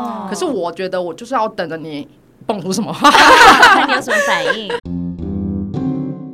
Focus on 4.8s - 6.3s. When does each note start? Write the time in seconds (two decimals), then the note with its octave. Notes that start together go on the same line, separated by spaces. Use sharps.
4.85 F2
5.19 E2 G2
5.74 D3 D#3 F#3 C4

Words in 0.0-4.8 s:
可是我觉得我就是要等着你。蹦出什么话？看你有什么反应。